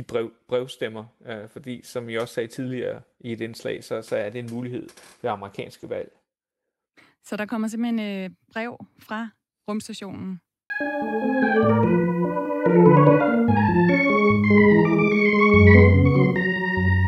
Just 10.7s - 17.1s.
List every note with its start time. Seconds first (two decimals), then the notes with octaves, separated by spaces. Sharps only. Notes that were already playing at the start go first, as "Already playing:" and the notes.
Already playing: G#5
10.80 D4
11.02 A3
11.22 C4
11.42 A3 G5
11.56 D5
11.63 A2
11.69 A#4
11.83 F3 B4
12.03 F3
12.24 D4
12.45 D4
12.66 F3 A#4
12.75 A4
12.86 D3 B4
12.97 C#5
13.07 D4 B4
13.20 F5
13.28 A#3
13.48 G#2 G#5
13.56 A#5
13.62 A5
13.69 F3
13.75 A5
13.89 C#4 C#6
14.10 G#3
14.30 G#2
14.44 C6
14.50 G#3
14.57 B5
14.71 E3 A#5
14.85 D6
14.92 G#3
14.99 D6
15.11 G#3 C#6
15.25 C6
15.33 G#3
15.39 C#6
15.53 F#2 C#6
15.67 B5
15.74 B3 C6
15.94 C#3
16.05 C#6
16.15 F#3 C6
16.36 F#3 A#5
16.56 F#3
16.77 F#2